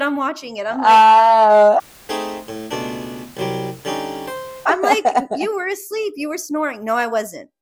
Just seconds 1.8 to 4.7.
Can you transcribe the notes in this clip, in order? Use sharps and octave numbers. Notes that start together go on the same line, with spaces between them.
A3 C4 D#4 G#4 D#5 E5
A2
C#2 B2 A3 D4
C2 F#3 G3
D3 G3 C#4 D#4
C5